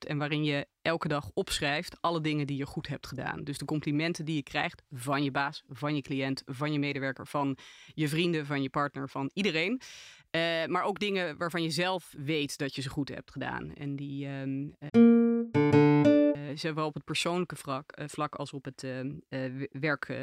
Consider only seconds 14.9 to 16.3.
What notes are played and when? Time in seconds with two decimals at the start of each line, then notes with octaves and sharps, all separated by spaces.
14.94 A#3
15.54 D3
15.73 D3
16.05 D4